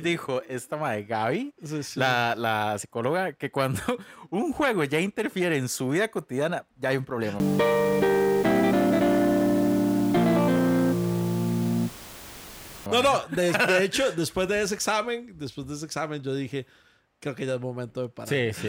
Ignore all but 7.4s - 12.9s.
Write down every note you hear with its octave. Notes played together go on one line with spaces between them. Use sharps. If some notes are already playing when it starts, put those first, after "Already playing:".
Already playing: G2 D3 G3
A#4 D5
G4 A#4
A#2 G3 C4 E4 G4
G4
D4 F4
E4
D4 F4
A#2 F3 A#3 F4
E4
D4
C4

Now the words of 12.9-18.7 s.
no mae. no de, de hecho después de ese examen después de ese examen yo dije creo que ya es momento de parar Sí, sí.